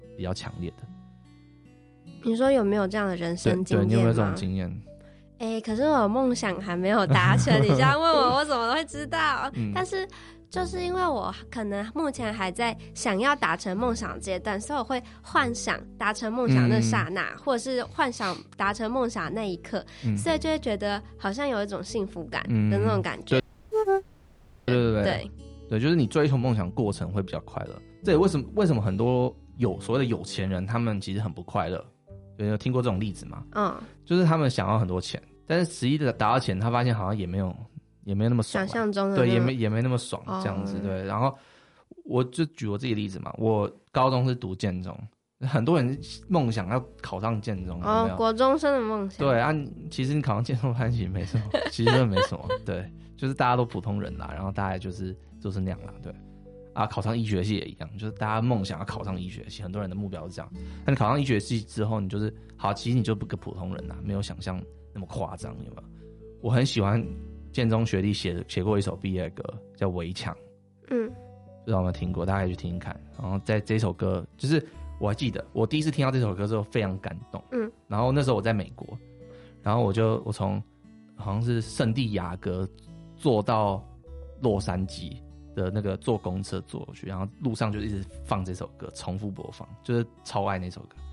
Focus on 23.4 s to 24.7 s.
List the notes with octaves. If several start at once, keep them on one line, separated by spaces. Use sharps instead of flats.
A4
G4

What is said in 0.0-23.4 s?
比较强烈的。你说有没有这样的人生经验？对，对，你有没有这种经验？哎、欸，可是我梦想还没有达成， 你这样问我，我怎么会知道？嗯、但是就是因为我可能目前还在想要达成梦想阶段，所以我会幻想达成梦想那刹那，嗯、或者是幻想达成梦想那一刻，嗯、所以就会觉得好像有一种幸福感的那种感觉。